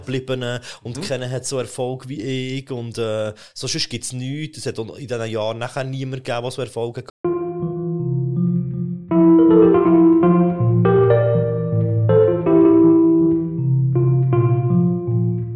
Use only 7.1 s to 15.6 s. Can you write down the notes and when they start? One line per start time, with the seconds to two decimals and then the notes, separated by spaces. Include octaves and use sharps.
7.25 E3 F4
7.62 E3
7.99 C3
8.36 F3
8.74 F3
9.11 F3 E4
9.39 A#4
9.48 F3 A4
9.62 G4
9.74 F4
9.85 F3 E4
10.23 F3 F4
10.60 A#2
10.85 G4 A#4
10.98 A#2
11.10 A#4 D5
11.35 E3
11.72 A2
12.09 E3 A4 C5
12.28 F4
12.46 A2 E4 G4
12.65 E4 G4
12.84 E3
13.21 E3
13.58 C3
13.96 C3 F4
14.33 A#2 F4
14.70 F3
15.08 A#2